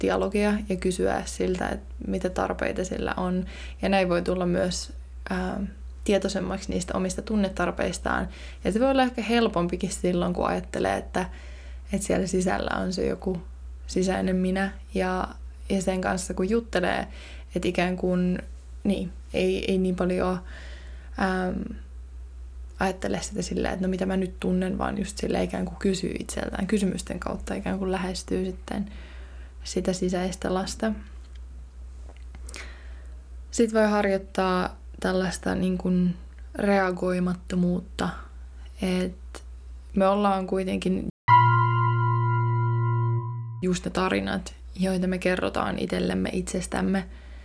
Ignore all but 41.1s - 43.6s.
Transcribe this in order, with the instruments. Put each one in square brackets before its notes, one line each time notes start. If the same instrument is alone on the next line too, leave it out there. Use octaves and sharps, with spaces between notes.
[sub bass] A#2 [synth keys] B5 C6 F6